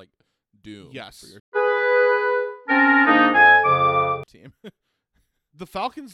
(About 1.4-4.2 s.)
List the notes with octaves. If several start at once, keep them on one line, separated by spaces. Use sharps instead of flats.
G#4 B4
C4 C#4 A#4 A5
G#2 D#3 A#3 D4 D#4
F2 A4 G#5
F2 C#3 D6